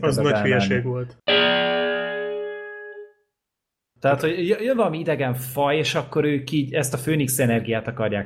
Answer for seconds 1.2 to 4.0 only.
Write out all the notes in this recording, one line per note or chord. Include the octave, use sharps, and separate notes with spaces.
G#4 D5